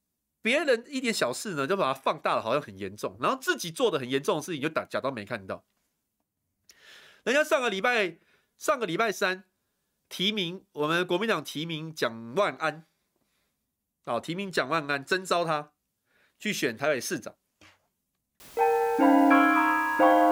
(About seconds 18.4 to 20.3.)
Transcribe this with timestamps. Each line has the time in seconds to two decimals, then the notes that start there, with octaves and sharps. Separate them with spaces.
18.57 A#4 G5 A5
18.99 C#4 D#4 C5 F5 B5
19.30 C6 C#6 E6 F6 G#6 D7
19.54 A#5 B5 D#6 G#6
19.99 D#4 C5 F5 G5 B5 C#6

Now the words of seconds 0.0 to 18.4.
别人一点小事呢就把它放大了，好像很严重，然后自己做的很严重的事情就打假装没看到。人家上个礼拜，上个礼拜三提名我们国民党提名蒋万安，哦，提名蒋万安征召他去选台北市长。